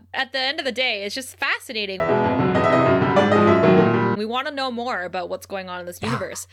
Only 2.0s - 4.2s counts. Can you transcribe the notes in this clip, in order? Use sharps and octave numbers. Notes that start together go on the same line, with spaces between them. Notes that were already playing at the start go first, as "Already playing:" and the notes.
Already playing: E2 E5
B2 G#3
F2
D3 F#3
E2 D#5
E5
C3 E3 D#5
F#2
D3 G3
G#2 D5
F3 G#3 D#5
F#2 E5
D#3 F#3 A3
A#2
G3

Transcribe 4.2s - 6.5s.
We want to know more about what's going on in this universe.